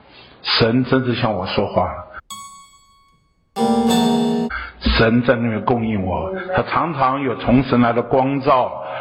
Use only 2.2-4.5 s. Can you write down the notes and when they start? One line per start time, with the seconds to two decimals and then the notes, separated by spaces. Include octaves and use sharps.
2.31 C#6
3.56 D2 A#2 G3
3.87 A#1 E2 F#3 G#3 D#4 A5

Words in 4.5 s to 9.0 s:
神在那边供应我，他常常有从神来的光照